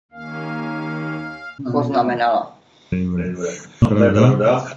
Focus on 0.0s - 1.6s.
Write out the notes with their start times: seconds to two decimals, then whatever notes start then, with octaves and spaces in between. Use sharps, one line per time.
0.12 D#2 D#3 A#3 C#4 F5